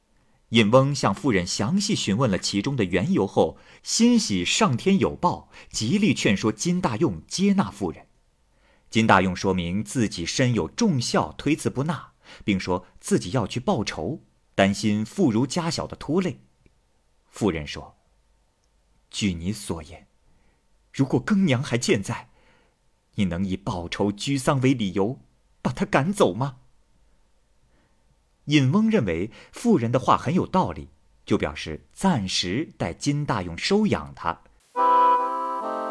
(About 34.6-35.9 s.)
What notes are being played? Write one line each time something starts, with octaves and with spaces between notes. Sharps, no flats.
C4 E4 G4 B4
C4 E4 G4
A3 C4 D#4 G4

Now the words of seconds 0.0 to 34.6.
尹翁向妇人详细询问了其中的缘由后，欣喜上天有报，极力劝说金大用接纳妇人。金大用说明自己身有重孝，推辞不纳，并说自己要去报仇。担心妇孺家小的拖累，妇人说：“据你所言，如果更娘还健在，你能以报仇居丧为理由把她赶走吗？”尹翁认为妇人的话很有道理，就表示暂时带金大用收养他。